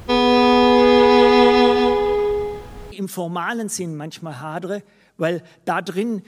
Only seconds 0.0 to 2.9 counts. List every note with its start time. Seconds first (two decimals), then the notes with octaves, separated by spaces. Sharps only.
0.09 B3 G#4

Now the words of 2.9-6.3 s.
im formalen Sinn manchmal hadre, weil da drin